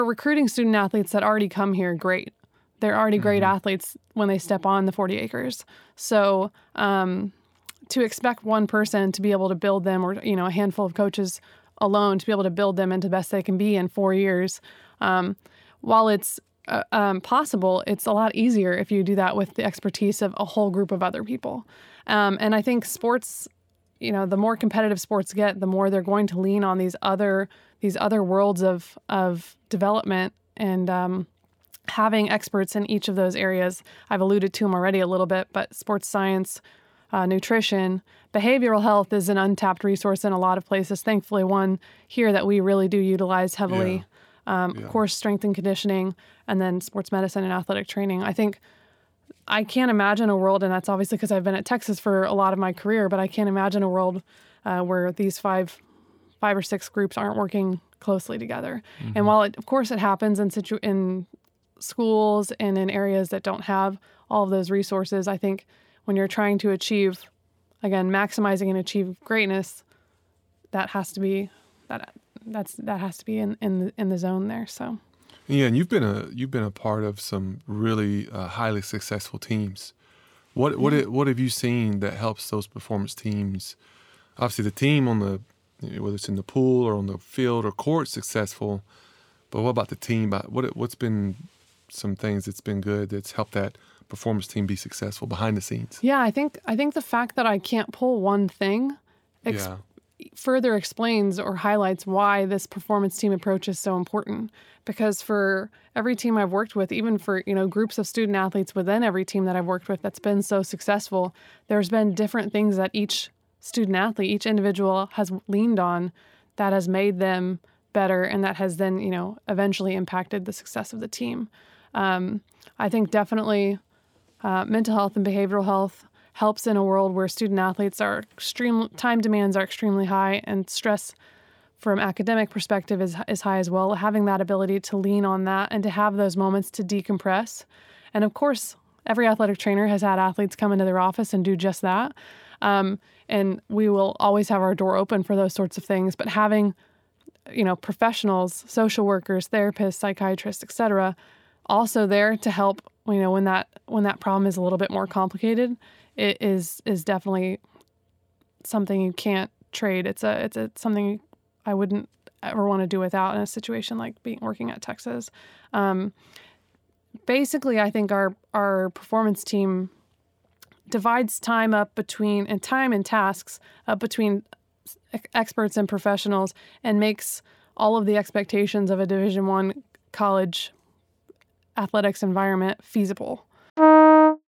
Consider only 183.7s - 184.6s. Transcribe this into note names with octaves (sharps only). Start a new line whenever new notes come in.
D#4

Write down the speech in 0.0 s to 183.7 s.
recruiting student athletes that already come here great. They're already great mm-hmm. athletes when they step on the 40 acres. So um, to expect one person to be able to build them, or you know, a handful of coaches alone to be able to build them into the best they can be in four years, um, while it's uh, um, possible, it's a lot easier if you do that with the expertise of a whole group of other people. Um, and I think sports, you know, the more competitive sports get, the more they're going to lean on these other these other worlds of of development and um, having experts in each of those areas. I've alluded to them already a little bit, but sports science. Uh, nutrition, behavioral health is an untapped resource in a lot of places. Thankfully, one here that we really do utilize heavily. Yeah um, yeah. of course, strength and conditioning, and then sports medicine and athletic training. I think I can't imagine a world, and that's obviously because I've been at Texas for a lot of my career, but I can't imagine a world uh, where these five, five or six groups aren't working closely together. Mm-hmm. And while it, of course it happens in situ- in schools and in areas that don't have all of those resources, I think when you're trying to achieve, again, maximizing and achieve greatness, that has to be that that's that has to be in in the, in the zone there. So. Yeah, and you've been a you've been a part of some really uh, highly successful teams. What what what have you seen that helps those performance teams? Obviously, the team on the whether it's in the pool or on the field or court, successful. But what about the team? What what's been some things that's been good that's helped that performance team be successful behind the scenes? Yeah, I think I think the fact that I can't pull one thing ex- yeah. Further explains or highlights why this performance team approach is so important. Because for every team I've worked with, even for you know groups of student athletes within every team that I've worked with that's been so successful, there's been different things that each student athlete, each individual has leaned on that has made them better and that has then you know eventually impacted the success of the team. Um, I think definitely uh, mental health and behavioral health helps in a world where student athletes are extreme time demands are extremely high and stress from academic perspective is, is high as well. Having that ability to lean on that and to have those moments to decompress. And of course every athletic trainer has had athletes come into their office and do just that. Um, and we will always have our door open for those sorts of things but having you know professionals social workers therapists psychiatrists etc also there to help you know when that when that problem is a little bit more complicated it is is definitely something you can't trade it's a it's a something i wouldn't ever want to do without in a situation like being working at texas um, basically i think our our performance team divides time up between and time and tasks up between experts and professionals and makes all of the expectations of a division one college athletics environment feasible.